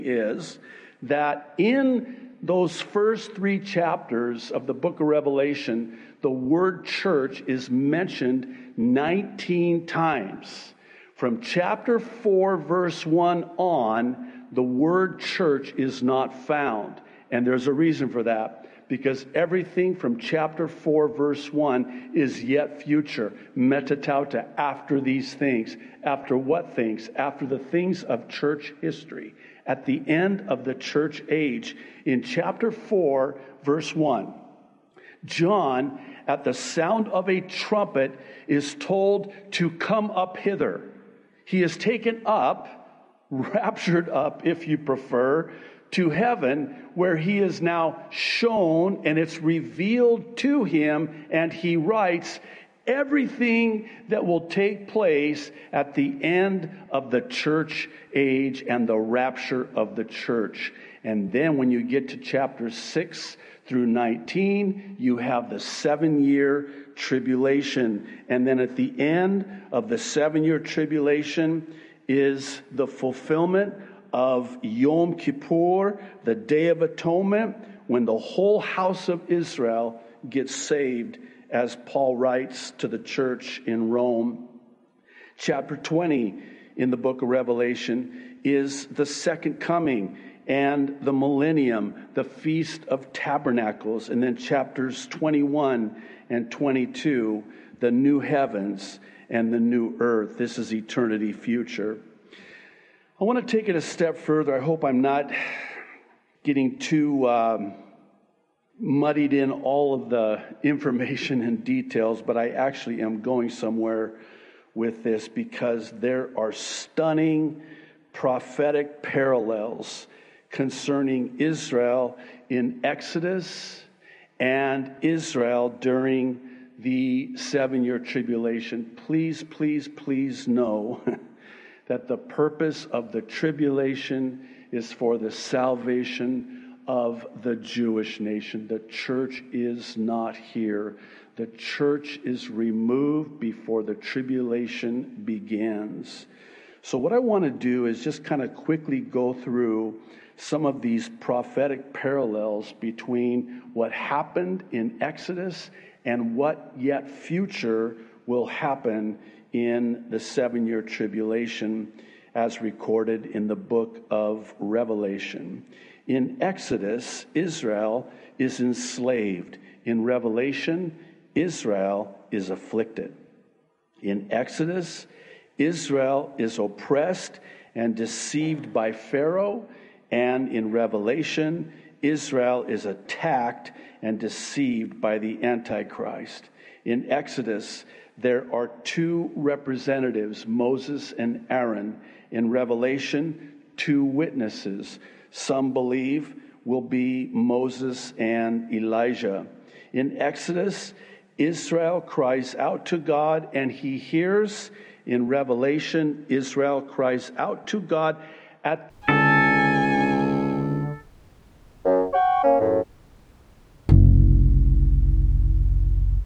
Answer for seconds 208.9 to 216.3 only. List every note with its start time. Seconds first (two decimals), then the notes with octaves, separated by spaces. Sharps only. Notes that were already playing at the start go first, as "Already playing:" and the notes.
209.08 C#2 D3 A4 G#5
211.85 F#2
212.14 F#5 G5 C#6
212.44 A#3 C#4
212.60 F#2 A2
213.89 F#1 C2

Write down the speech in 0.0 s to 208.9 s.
is that in those first three chapters of the book of Revelation, the word church is mentioned 19 times. From chapter 4, verse 1 on, the word church is not found. And there's a reason for that. Because everything from chapter 4, verse 1 is yet future. Metatauta, after these things. After what things? After the things of church history. At the end of the church age. In chapter 4, verse 1. John, at the sound of a trumpet, is told to come up hither. He is taken up, raptured up, if you prefer, to heaven where he is now shown and it's revealed to him and he writes everything that will take place at the end of the church age and the rapture of the church. And then when you get to chapter 6 through 19, you have the seven year tribulation. And then at the end of the seven year tribulation is the fulfillment of Yom Kippur, the Day of Atonement, when the whole house of Israel gets saved, as Paul writes to the church in Rome. Chapter 20 in the book of Revelation is the second coming and the millennium, the Feast of Tabernacles, and then chapters 21 and 22, the new heavens and the new earth. This is eternity future. I want to take it a step further. I hope I'm not getting too um, muddied in all of the information and details, but I actually am going somewhere with this because there are stunning prophetic parallels concerning Israel in Exodus and Israel during the seven year tribulation. Please, please, please know that the purpose of the tribulation is for the salvation of the Jewish nation. The church is not here. The church is removed before the tribulation begins. So, what I want to do is just kind of quickly go through some of these prophetic parallels between what happened in Exodus and what yet future will happen in the seven year tribulation as recorded in the book of Revelation. In Exodus, Israel is enslaved. In Revelation, Israel is afflicted. In Exodus, Israel is oppressed and deceived by Pharaoh. And in Revelation, Israel is attacked and deceived by the Antichrist. In Exodus, there are two representatives, Moses and Aaron. In Revelation, two witnesses. Some believe will be Moses and Elijah. In Exodus, Israel cries out to God and he hears. In Revelation, Israel cries out to God at